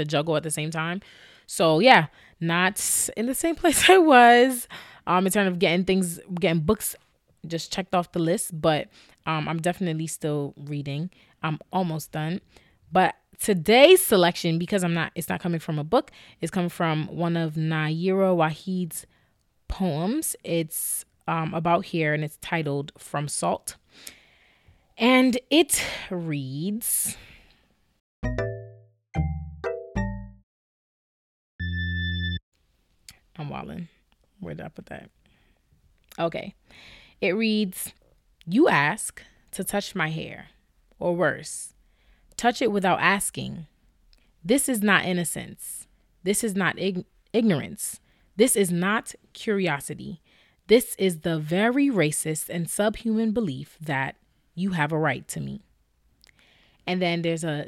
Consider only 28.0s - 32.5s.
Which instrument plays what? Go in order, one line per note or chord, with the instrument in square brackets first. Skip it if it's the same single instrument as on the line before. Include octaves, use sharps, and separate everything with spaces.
[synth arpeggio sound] G#1 A#2 B3 D#5 A#6
A2 G4 B4 D5 E5 A6
D#2 D3 E3 G5 C7
G4 A#4 B4 E5
G#1 A2 G3 D5 A5 A#6
[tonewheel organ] F2 A6